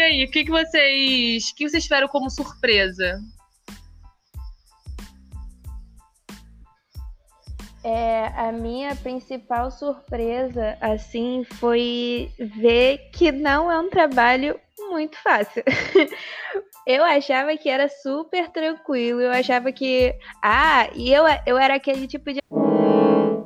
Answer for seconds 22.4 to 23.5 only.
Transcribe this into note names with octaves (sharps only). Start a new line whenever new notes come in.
D#3 E3 G#3 A3 C#4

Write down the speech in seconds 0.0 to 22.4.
aí, o que, que vocês. O que vocês tiveram como surpresa? É, a minha principal surpresa, assim, foi ver que não é um trabalho muito fácil. eu achava que era super tranquilo, eu achava que. Ah, e eu, eu era aquele tipo de